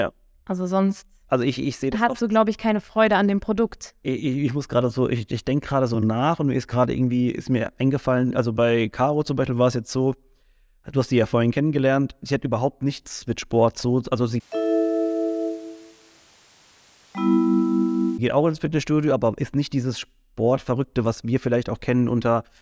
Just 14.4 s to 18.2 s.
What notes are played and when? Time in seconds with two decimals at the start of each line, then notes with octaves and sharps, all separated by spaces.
14.52 E4 A4 E5
17.15 G3 B3 E4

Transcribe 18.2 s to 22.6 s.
geht auch ins Fitnessstudio, aber ist nicht dieses Sportverrückte, was wir vielleicht auch kennen unter,